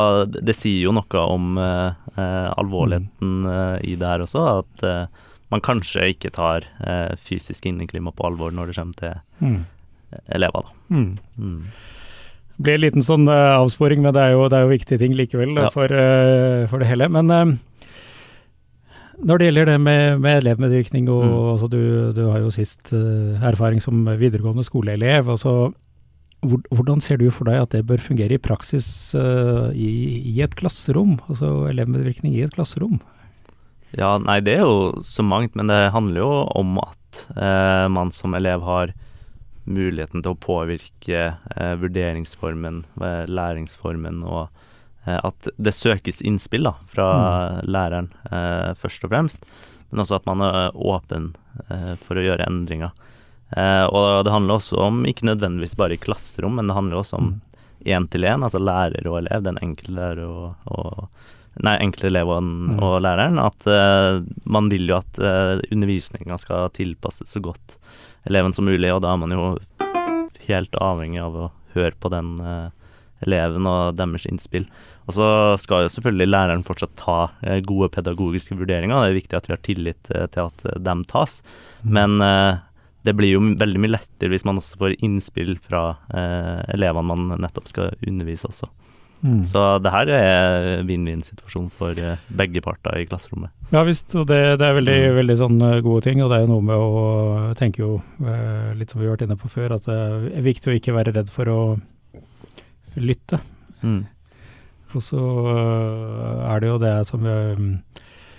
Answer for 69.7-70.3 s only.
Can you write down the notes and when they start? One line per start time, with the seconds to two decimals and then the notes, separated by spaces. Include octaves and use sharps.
69.81 G4
69.95 F4
70.07 E4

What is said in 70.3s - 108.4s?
helt avhengig av å høre på den uh, eleven og deres innspill. Og så skal jo selvfølgelig læreren fortsatt ta eh, gode pedagogiske vurderinger. Det er viktig at vi har tillit eh, til at eh, dem tas. Mm. Men det blir jo veldig mye lettere hvis man også får innspill fra elevene man nettopp skal undervise også. Mm. Så det her er vinn-vinn-situasjon for begge parter i klasserommet. Ja visst, og det, det er veldig, mm. veldig sånne gode ting. Og det er jo noe med å tenke jo, litt som vi har vært inne på før, at det er viktig å ikke være redd for å lytte. Mm. Og så øh, er det jo det som vi